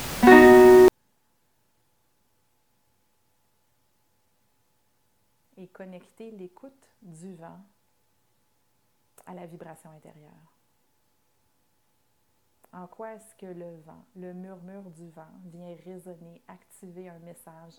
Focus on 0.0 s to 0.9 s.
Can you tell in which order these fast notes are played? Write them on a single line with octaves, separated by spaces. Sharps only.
B3 F#4 D#4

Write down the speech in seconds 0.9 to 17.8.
Et connectez l'écoute du vent à la vibration intérieure. En quoi est-ce que le vent, le murmure du vent vient résonner, activer un message